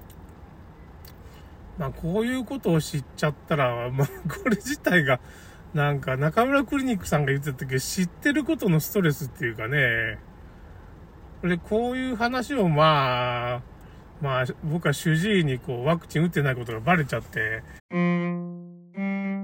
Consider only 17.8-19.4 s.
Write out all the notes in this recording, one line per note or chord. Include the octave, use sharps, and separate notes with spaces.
F3
G3